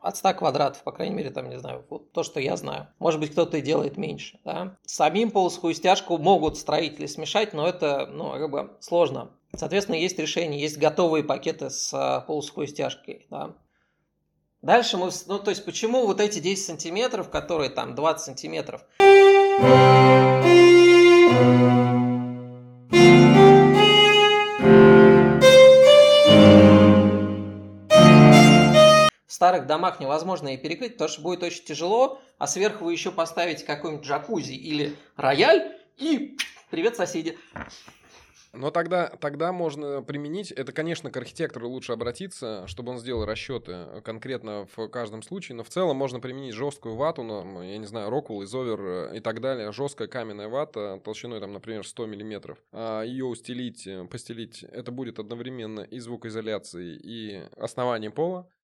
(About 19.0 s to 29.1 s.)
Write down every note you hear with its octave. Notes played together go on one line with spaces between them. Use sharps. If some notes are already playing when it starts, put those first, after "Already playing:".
Already playing: G4
C3 G3 C4
F4
B2 B3
D2 D3 F3 B3 F4
G4
G#4
D2 C3 F3
C5
D5
G2 D#3 G#3 C4
D2 D3 F3 C4 D#5
F5
D#5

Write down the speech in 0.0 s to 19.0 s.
от 100 квадратов, по крайней мере, там, не знаю, вот то, что я знаю. Может быть, кто-то и делает меньше, да. Самим полусухую стяжку могут строители смешать, но это, ну, как бы сложно. Соответственно, есть решение, есть готовые пакеты с э, полусухой стяжкой, да. Дальше мы, ну то есть почему вот эти 10 сантиметров, которые там 20 сантиметров,